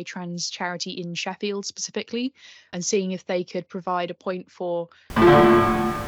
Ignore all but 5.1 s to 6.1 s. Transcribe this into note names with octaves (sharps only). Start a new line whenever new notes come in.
A2
F3
D3
A2